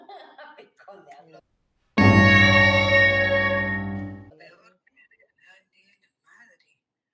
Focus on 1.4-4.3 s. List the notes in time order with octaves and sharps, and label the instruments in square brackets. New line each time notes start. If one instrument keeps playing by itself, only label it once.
[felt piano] A1 G2 [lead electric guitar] C#5 [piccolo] A#6